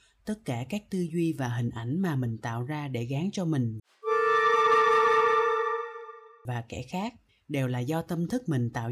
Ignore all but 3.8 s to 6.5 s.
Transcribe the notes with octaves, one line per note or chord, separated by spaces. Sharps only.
A4 A#4 D6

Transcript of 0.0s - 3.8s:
tất cả các tư duy và hình ảnh mà mình tạo ra để gán cho mình